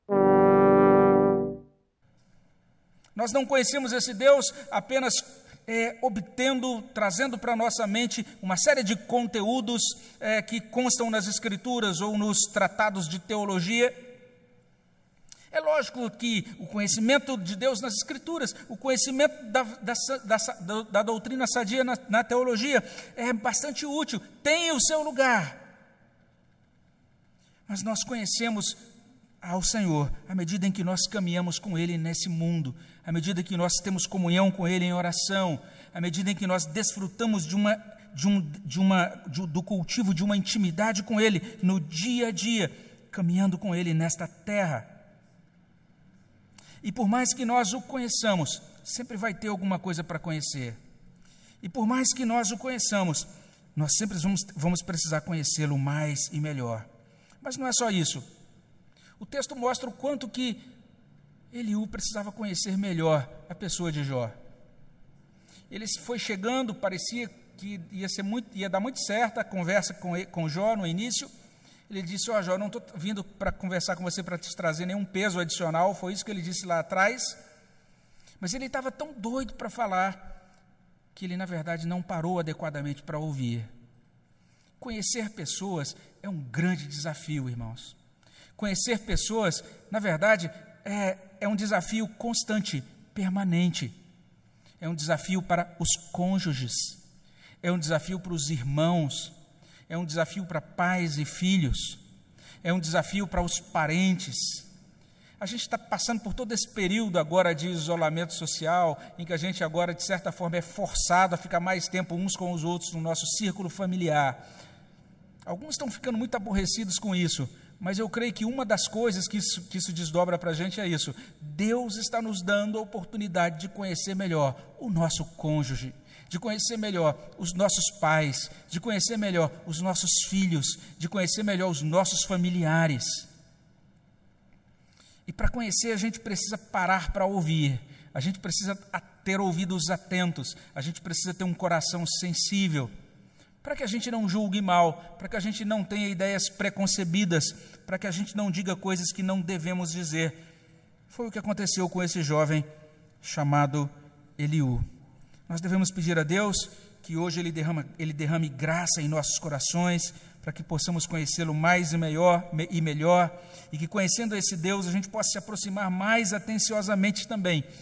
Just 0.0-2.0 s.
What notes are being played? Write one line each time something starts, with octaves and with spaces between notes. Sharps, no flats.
A#1 D3 G3 B3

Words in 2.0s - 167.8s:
Nós não conhecemos esse Deus apenas é, obtendo, trazendo para nossa mente uma série de conteúdos é, que constam nas Escrituras ou nos tratados de teologia é lógico que o conhecimento de Deus nas Escrituras, o conhecimento da, da, da, da doutrina sadia na, na teologia é bastante útil, tem o seu lugar. Mas nós conhecemos ao Senhor à medida em que nós caminhamos com Ele nesse mundo, à medida que nós temos comunhão com Ele em oração, à medida em que nós desfrutamos de uma de um, de uma, de, do cultivo de uma intimidade com Ele no dia a dia, caminhando com Ele nesta terra. E por mais que nós o conheçamos, sempre vai ter alguma coisa para conhecer. E por mais que nós o conheçamos, nós sempre vamos, vamos precisar conhecê-lo mais e melhor. Mas não é só isso. O texto mostra o quanto que Eliú precisava conhecer melhor a pessoa de Jó. Ele foi chegando, parecia que ia, ser muito, ia dar muito certo a conversa com, com Jó no início. Ele disse: Ó, Jó, não estou vindo para conversar com você para te trazer nenhum peso adicional. Foi isso que ele disse lá atrás. Mas ele estava tão doido para falar que ele, na verdade, não parou adequadamente para ouvir. Conhecer pessoas é um grande desafio, irmãos. Conhecer pessoas, na verdade, é, é um desafio constante, permanente. É um desafio para os cônjuges, é um desafio para os irmãos, é um desafio para pais e filhos, é um desafio para os parentes a gente está passando por todo esse período agora de isolamento social, em que a gente agora, de certa forma, é forçado a ficar mais tempo uns com os outros no nosso círculo familiar. Alguns estão ficando muito aborrecidos com isso, mas eu creio que uma das coisas que isso, que isso desdobra para a gente é isso: Deus está nos dando a oportunidade de conhecer melhor o nosso cônjuge, de conhecer melhor os nossos pais, de conhecer melhor os nossos filhos, de conhecer melhor os nossos familiares. E para conhecer, a gente precisa parar para ouvir, a gente precisa ter ouvidos atentos, a gente precisa ter um coração sensível, para que a gente não julgue mal, para que a gente não tenha ideias preconcebidas, para que a gente não diga coisas que não devemos dizer. Foi o que aconteceu com esse jovem chamado Eliú. Nós devemos pedir a Deus que hoje Ele, derrama, ele derrame graça em nossos corações, para que possamos conhecê-lo mais e melhor, e melhor, e que conhecendo esse Deus a gente possa se aproximar mais atenciosamente também